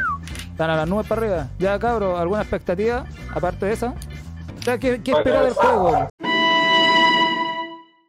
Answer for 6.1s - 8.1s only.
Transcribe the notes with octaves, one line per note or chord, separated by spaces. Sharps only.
E4 B5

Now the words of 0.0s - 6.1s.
Están a las nubes para arriba. Ya, cabro, ¿alguna expectativa aparte de esa? Ya, ¿qué, qué espera del juego?